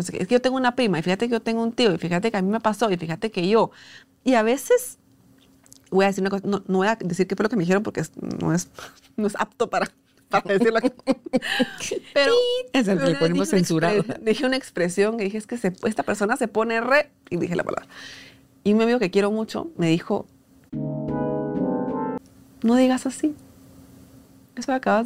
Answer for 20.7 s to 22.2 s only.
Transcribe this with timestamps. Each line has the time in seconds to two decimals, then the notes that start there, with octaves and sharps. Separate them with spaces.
20.73 D3 A3 C4 D#4
21.08 B3 C#4 D#4 G#4 B4
21.55 F#3 G3 B3 C4 D4
21.88 A4 A#4 C5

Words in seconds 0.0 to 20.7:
sé qué, es que yo tengo una prima y fíjate que yo tengo un tío y fíjate que a mí me pasó y fíjate que yo. Y a veces voy a decir una cosa, no, voy a decir qué fue lo que me dijeron porque no, es, no es apto para para decirlo. Pero eso le ponemos censurado. Dije una expresión y dije, es que esta persona se pone re, y dije la palabra. Y un amigo que quiero mucho me dijo,